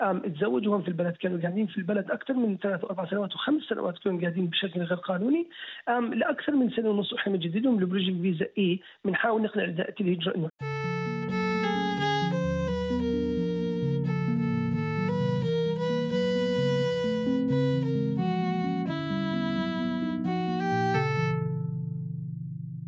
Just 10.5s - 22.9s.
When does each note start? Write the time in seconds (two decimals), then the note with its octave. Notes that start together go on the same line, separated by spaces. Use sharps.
10.61 C#3 A4
10.84 F3
11.06 A#3
11.29 F#3 A4
11.52 A3
11.63 G#4
11.75 C#4
11.98 D3 G#4
12.22 F3
12.33 C5
12.44 D#2
12.67 F#3 B4
12.90 B3
13.02 A#4
13.13 D4
13.37 F3
13.59 A#3
13.83 C#3
14.05 F3 A4
14.28 A#3
14.39 A4
14.51 A2
14.73 D#3 A4
14.97 F#3
15.08 B4
15.20 C3
15.43 E3 A#4
15.66 G3
15.78 B4
15.89 A#3
16.11 F#3 B4
16.35 B3
16.58 C#3
16.81 F3
17.04 A3
17.27 C4
17.49 C#3 B4
17.73 E3
17.84 A#4
17.95 G#3
18.19 F3 F#4
18.42 A#3
18.64 C#4
18.87 D3 E4
19.10 G3
19.34 B3
19.57 F#3
19.80 B3
20.02 D#4
20.25 F3 F#4
20.48 A#3
20.60 G4
20.72 A#2
20.94 C#3 A4
21.17 E3